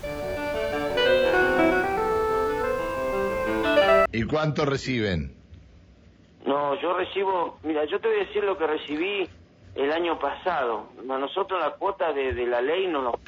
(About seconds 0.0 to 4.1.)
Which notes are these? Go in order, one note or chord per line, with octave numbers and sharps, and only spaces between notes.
D3 D5
F#2
D4
A3
D3
F#2
B4
B2 C5
E2
F#4
C4
F#3 E4
B2 F#4
G4
E2 A4
E3
C3
D4
B4
B3 C5
E3
C3
G3
A2
A2
D4 E5
D5
G3
E5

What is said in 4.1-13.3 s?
¿Y cuánto reciben? No, yo recibo, mira, yo te voy a decir lo que recibí el año pasado. Nosotros la cuota de, la ley no nos,